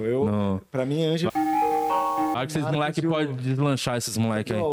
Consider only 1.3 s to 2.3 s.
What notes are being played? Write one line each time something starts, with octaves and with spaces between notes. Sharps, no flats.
D#4 G5
G#5
A#4
G5
C#5 A#5 C#6
D#4 G5